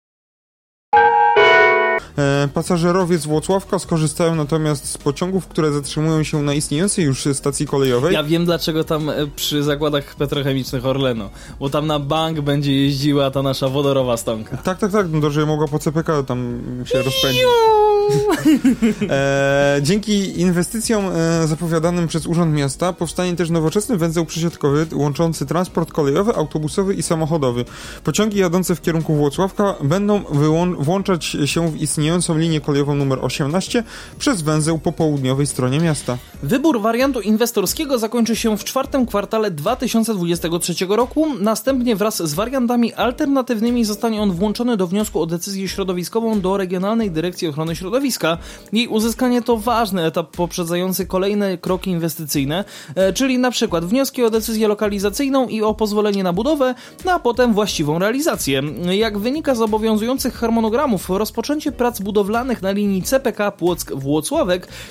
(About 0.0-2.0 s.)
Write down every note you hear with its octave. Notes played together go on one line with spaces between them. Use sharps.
A#4 G#5 G6
A3 F#4 G#4 B4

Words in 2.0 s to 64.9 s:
E, pasażerowie z Włocławka skorzystają natomiast z pociągów, które zatrzymują się na istniejącej już stacji kolejowej ja wiem dlaczego tam e, przy zakładach petrochemicznych Orlenu, bo tam na bank będzie jeździła ta nasza wodorowa stonka. Tak, tak, tak, no to, że mogła po CPK tam się rozpędzić. e, dzięki inwestycjom e, zapowiadanym przez Urząd Miasta powstanie też nowoczesny węzeł przesiadkowy łączący transport kolejowy, autobusowy i samochodowy. Pociągi jadące w kierunku Włocławka będą włączać się w istniejącą linię kolejową numer 18 przez węzeł po południowej stronie miasta. Wybór wariantu inwestorskiego zakończy się w czwartym kwartale 2023 roku. Następnie wraz z wariantami alternatywnymi zostanie on włączony do wniosku o decyzję środowiskową do Regionalnej Dyrekcji Ochrony Środowiska środowiska. Jej uzyskanie to ważny etap poprzedzający kolejne kroki inwestycyjne, e, czyli na przykład wnioski o decyzję lokalizacyjną i o pozwolenie na budowę, no a potem właściwą realizację. Jak wynika z obowiązujących harmonogramów, rozpoczęcie prac budowlanych na linii CPK Płock-Włocławek